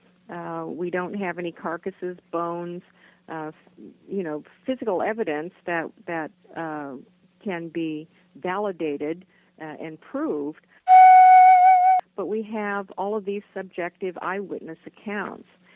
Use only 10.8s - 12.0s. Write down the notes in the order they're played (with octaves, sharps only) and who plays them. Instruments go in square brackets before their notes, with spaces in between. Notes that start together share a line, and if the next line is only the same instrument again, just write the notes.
[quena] F#5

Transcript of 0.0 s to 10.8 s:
Uh, we don't have any carcasses, bones, uh, you know, physical evidence that that uh, can be validated uh, and proved.